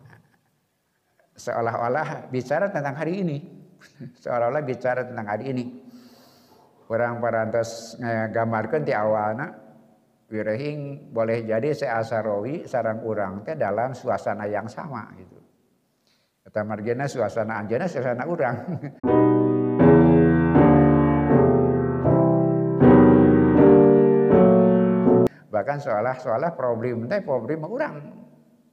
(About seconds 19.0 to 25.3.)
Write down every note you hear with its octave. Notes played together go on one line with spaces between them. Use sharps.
B2 G3 B3 D#4
E2 C#3 E3
D#2 D3 F3
E2 C3 F3 A3
C3 E3 G3 C4 E4
E2 C3 D#3 F#3 B3
D3 G3 A#3 D4
A#2 F#3 A3
B2 F#3 A3